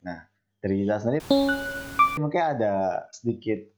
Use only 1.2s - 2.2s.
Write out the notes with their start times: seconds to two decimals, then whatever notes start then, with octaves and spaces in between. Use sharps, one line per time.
1.31 C#4
1.49 F#6
1.99 D6